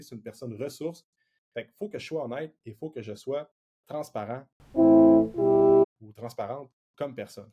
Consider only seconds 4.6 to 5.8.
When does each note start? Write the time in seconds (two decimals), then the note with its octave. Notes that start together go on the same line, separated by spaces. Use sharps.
4.75 A2 E3 A3 C4 E4
5.37 B2 G3 B3 E4 G4